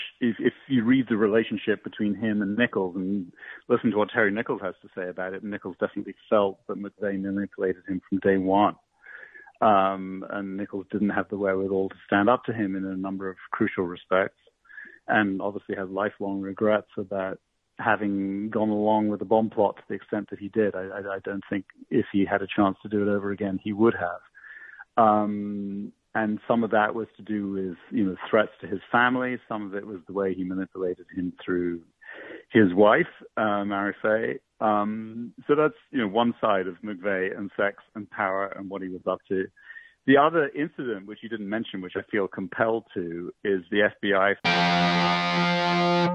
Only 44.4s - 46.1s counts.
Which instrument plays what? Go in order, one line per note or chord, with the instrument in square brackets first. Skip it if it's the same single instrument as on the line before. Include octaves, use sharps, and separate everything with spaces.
[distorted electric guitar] F3 G5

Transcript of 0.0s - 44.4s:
if, if you read the relationship between him and Nichols and listen to what Terry Nichols has to say about it, Nichols definitely felt that McVeigh manipulated him from day one. Um, and Nichols didn't have the wherewithal to stand up to him in a number of crucial respects, and obviously has lifelong regrets about having gone along with the bomb plot to the extent that he did. I, I, I don't think if he had a chance to do it over again, he would have. Um, and some of that was to do with you know threats to his family. Some of it was the way he manipulated him through his wife, uh, Um, so that's you know one side of McVeigh and sex and power and what he was up to. The other incident, which you didn't mention, which I feel compelled to, is the FBI